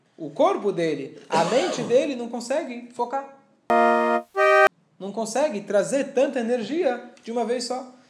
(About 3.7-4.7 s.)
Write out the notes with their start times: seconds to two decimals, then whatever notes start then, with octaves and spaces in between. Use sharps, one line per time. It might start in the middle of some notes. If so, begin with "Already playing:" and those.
Already playing: A#3 F4 D#5
4.36 G4 D#5 G5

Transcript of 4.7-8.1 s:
não consegue trazer tanta energia de uma vez só.